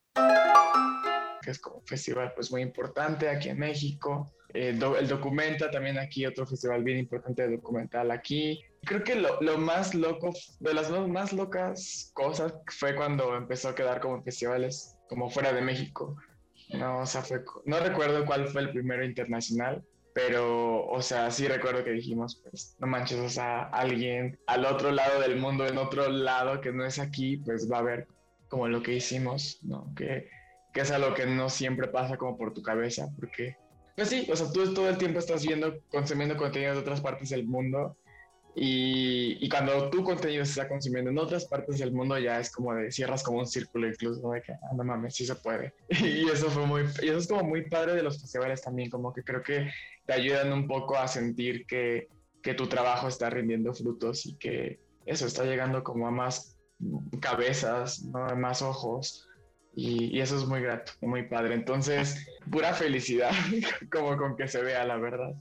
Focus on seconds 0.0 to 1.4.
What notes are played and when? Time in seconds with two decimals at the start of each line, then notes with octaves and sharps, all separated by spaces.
0.16 C4 E5
0.29 G#5
0.36 F5
0.45 F4 G#4
0.55 D6
0.74 C4 E6
1.03 F4 G#4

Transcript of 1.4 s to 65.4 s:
que es como un festival pues muy importante aquí en México. Eh, do- el Documenta también aquí, otro festival bien importante de documental aquí. Creo que lo, lo más loco, de las más, locas cosas fue cuando empezó a quedar como festivales como fuera de México. No, o sea, fue, no recuerdo cuál fue el primero internacional, pero, o sea, sí recuerdo que dijimos, pues, no manches, o sea, alguien al otro lado del mundo, en otro lado que no es aquí, pues va a ver como lo que hicimos, ¿no? Que, que es algo que no siempre pasa como por tu cabeza, porque, pues sí, o sea, tú todo el tiempo estás viendo, consumiendo contenido de otras partes del mundo y, y cuando tu contenido se está consumiendo en otras partes del mundo ya es como de cierras como un círculo incluso de que, ah, no mames, sí se puede. Y eso fue muy, y eso es como muy padre de los festivales también, como que creo que te ayudan un poco a sentir que, que tu trabajo está rindiendo frutos y que eso está llegando como a más cabezas, ¿no? a más ojos. Y, y eso es muy grato, muy padre. Entonces, pura felicidad, como con que se vea, la verdad.